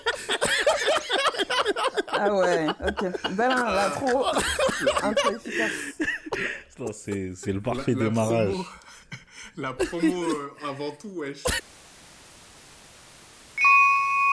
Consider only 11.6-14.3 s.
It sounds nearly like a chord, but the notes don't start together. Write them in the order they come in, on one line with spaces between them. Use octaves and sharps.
C#7 D#7 C#6